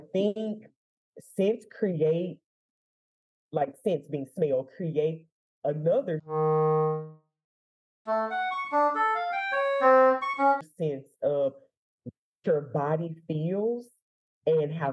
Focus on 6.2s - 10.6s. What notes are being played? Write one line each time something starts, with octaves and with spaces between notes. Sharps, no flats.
D#3
A3
F#5
C#6
D4
A4
F5
G5
C#5
C4
C#6
C#4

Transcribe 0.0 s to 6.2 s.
think scents create like scents being smell create another